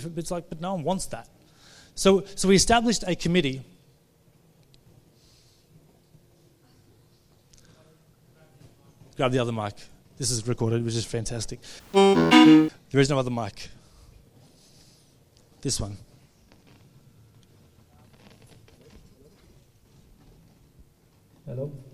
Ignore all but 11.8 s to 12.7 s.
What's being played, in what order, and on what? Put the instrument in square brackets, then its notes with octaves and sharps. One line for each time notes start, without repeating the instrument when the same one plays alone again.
[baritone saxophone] G3
E2
[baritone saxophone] B3 [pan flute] D#4
[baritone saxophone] D#3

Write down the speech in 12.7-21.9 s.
There is no other mic. This one. Hello?